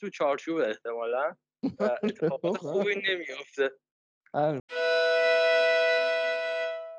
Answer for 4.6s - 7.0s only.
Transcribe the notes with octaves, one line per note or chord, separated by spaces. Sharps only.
B4 E5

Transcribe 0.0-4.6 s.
تو چارچوب احتمالا. اتفاقات خوبی نمیافته. آره،